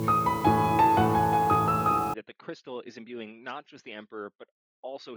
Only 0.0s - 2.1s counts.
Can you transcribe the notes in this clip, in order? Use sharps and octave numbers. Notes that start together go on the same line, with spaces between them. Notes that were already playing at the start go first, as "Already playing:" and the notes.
Already playing: A2 E3
D#6
B5
A2 E3 G#5
A5
A2 E3 F#5
G#5
G#5
A2 E3 D#6
E6
D#6